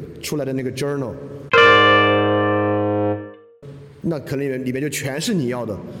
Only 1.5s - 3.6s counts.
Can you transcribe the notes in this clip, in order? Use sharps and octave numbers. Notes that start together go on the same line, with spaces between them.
G#2 A#4 C5 D5 F6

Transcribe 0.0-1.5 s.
出来的那个 journal，